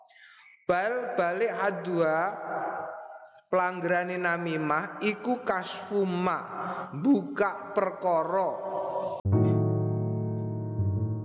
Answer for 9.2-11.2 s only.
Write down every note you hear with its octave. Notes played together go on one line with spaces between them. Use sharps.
G2
A2 D#3 F#3 A3 D#4 F#4
G2
A2